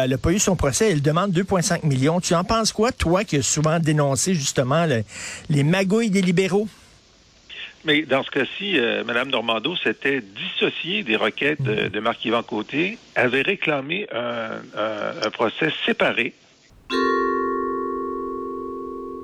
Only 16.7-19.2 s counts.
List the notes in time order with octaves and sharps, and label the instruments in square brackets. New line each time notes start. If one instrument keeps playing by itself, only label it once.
[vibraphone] C4 F4 G4 A4 A#4 C#6